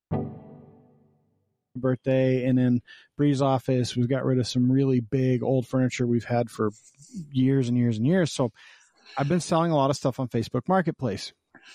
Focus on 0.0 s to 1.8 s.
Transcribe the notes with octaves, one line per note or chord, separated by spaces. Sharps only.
G2 B2 D3 G3 A3 B3